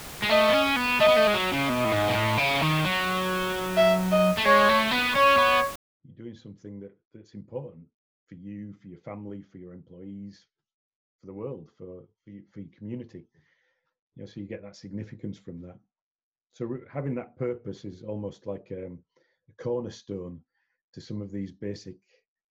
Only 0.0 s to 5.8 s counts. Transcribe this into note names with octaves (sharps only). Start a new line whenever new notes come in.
G#3
A3 D#5
B3
C#4
B3
A3 D#5
B3
A3
G#3
F#3
C#3
B2 D#5
A2
G#2
B2
A2
C#3
D#3
F#3
E5
D#5
A3
G#3 C#5
A3
B3
C#4 C#5
B3